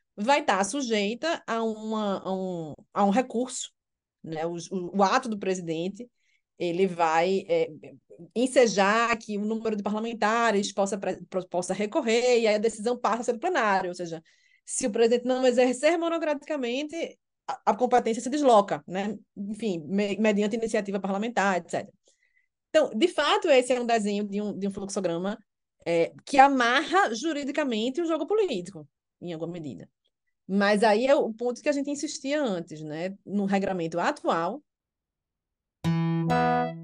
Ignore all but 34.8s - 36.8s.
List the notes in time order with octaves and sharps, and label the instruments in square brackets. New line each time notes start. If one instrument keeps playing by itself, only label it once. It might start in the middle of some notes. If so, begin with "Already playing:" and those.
[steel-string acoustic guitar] E3
[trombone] B3 [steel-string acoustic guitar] E5